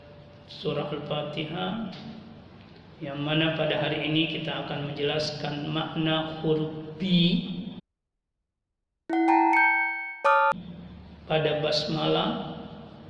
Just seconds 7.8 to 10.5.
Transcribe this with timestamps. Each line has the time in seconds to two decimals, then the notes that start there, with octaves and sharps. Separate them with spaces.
9.10 E4 F#5
9.28 G5 A5 A#5
9.53 G6 C#7
10.25 C#5 A5 D6 D#6 F6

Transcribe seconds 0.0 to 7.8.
surah Al-Fatihah yang mana pada hari ini kita akan menjelaskan makna huruf B